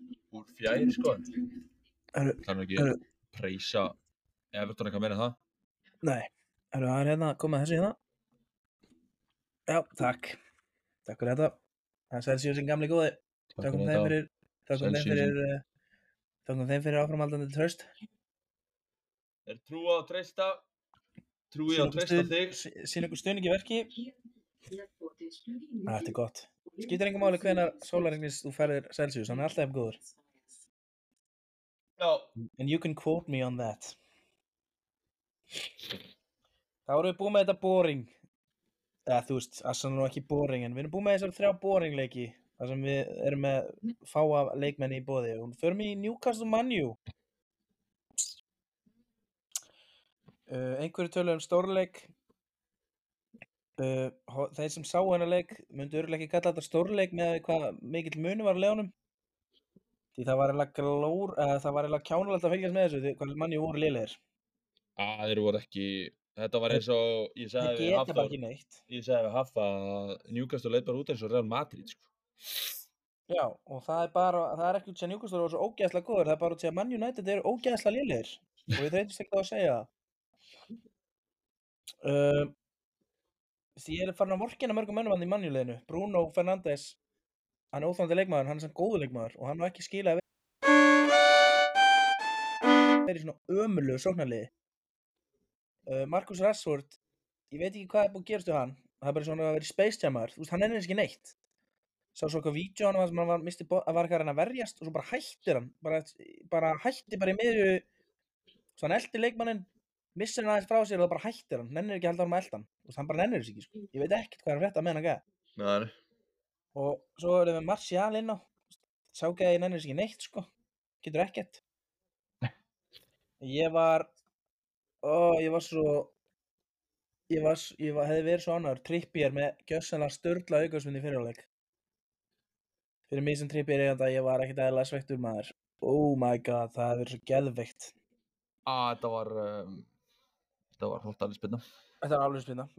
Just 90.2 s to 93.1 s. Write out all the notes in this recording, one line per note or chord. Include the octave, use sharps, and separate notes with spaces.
D4 C#5
D5 F#5
G5
A5
B3 D4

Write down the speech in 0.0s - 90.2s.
úr fjæri, sko. Það er nú ekki preysa Everton eitthvað meira en það. Nei, það er hérna, komað þessi hérna. Já, takk. Takk fyrir þetta. Það er Celsius sem gamli góði. Takkum þeim fyrir, takkum þeim Celsius. fyrir, uh, takkum þeim fyrir áframaldandi tröst. Er trúa að treysta, trúi að treysta þig. Sýn ykkur stuðningi í verki. Þetta er gott. Skýtir engum máli hvenar sólarengnis þú ferðir Celsius, hann er alltaf eftir góður. Já, And you can quote me on that. Þá erum við búið með þetta boring. Eða þú veist, það er nú ekki boring, en við erum búið með þessar þrjá boring leiki. þar sem við erum með fáa leikmenni í bóði. Og förum í Newcastle Manu. Uh, einhverju tölu um stórleik. Uh, þeir sem sá hennar leik myndu örgulega ekki kalla þetta stórleik með hvað mikill munu var á leðunum. Því það var eiginlega kjánulegt að fylgjast með þessu því hvað manni voru liðlegir. Að þeir voru ekki, þetta var eins og ég sagði við neitt. ég sagði við Haffa að Newcastle leit bara út eins og Real Madrid, sko. Já, og það er bara, það er ekki út sem Newcastle var svo ógæðslega góður, það er bara út sem Man United eru ógæðslega liðlegir. Og ég þreytist ekki á að segja það. Því ég er farin að vorkina mörgum mönnum hann í mannjuleginu. Bruno Fernandes, hann er óþvandi leikmaður, hann er sem góður leikmaður og hann á ekki skila að